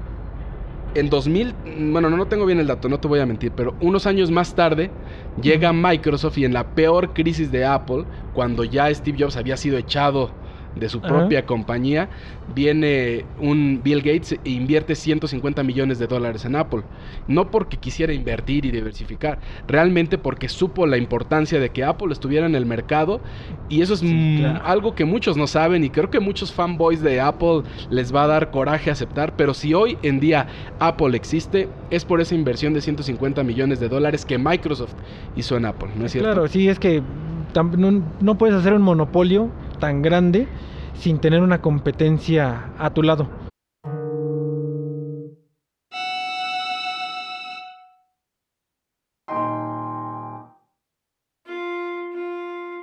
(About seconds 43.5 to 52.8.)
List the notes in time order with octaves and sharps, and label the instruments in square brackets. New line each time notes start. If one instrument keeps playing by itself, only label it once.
[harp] D3 D#3
[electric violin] F#5 E6
[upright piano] D#1 D#4 D#5 G5 C6
[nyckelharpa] F4
F4